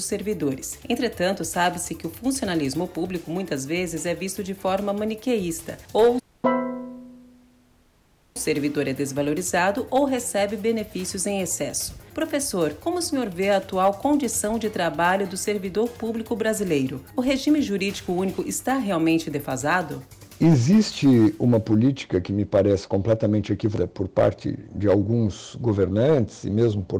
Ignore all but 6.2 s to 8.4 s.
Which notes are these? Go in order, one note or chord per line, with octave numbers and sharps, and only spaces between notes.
B3 C5 E5 B5